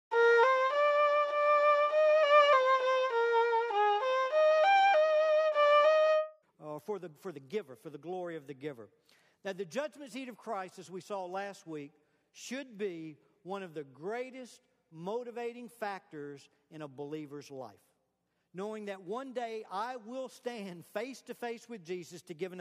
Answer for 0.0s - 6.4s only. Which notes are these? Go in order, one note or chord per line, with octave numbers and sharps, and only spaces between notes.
A#4
C5
D5
D5
D#5
D5
C5
C5
A#4
G#4
C5
D#5
G5
D#5
D5
D#5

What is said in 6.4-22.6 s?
uh, for, the, for the giver, for the glory of the giver. Now, the judgment seat of Christ, as we saw last week, should be one of the greatest motivating factors in a believer's life. Knowing that one day I will stand face to face with Jesus to give an